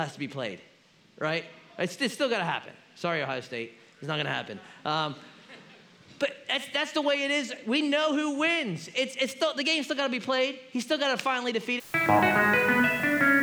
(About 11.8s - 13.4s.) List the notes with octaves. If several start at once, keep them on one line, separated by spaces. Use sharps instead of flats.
E4
G#2
F#4
G#3
B4
B3
E5
D4
C#4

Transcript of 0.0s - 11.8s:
has to be played, right? It's, it's still got to happen. Sorry, Ohio State. It's not going to happen. Um, but that's, that's the way it is. We know who wins. It's, it's still, the game's still got to be played. He's still got to finally defeat